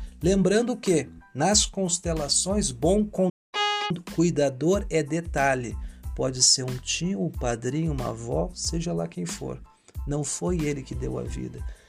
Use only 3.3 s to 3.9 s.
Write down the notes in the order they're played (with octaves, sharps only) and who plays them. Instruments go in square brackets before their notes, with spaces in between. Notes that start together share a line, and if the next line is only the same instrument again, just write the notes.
[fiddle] G#4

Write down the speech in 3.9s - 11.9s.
cuidador é detalhe. Pode ser um tio, um padrinho, uma avó, seja lá quem for. Não foi ele que deu a vida.